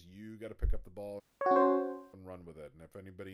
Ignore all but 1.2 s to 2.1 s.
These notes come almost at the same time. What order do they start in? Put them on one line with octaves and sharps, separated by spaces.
C#5 F#4 C#4 C5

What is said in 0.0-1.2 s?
you got to pick up the ball